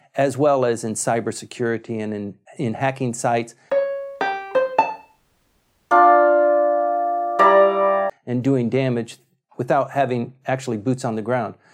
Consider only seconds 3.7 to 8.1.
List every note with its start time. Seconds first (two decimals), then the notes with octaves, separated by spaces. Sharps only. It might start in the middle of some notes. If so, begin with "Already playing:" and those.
3.71 C#5
4.21 G4
4.55 C5
4.78 A5
5.91 D4 F4
7.39 G3 E4 D5 A#5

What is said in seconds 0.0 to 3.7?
as well as in cybersecurity and in, in hacking sites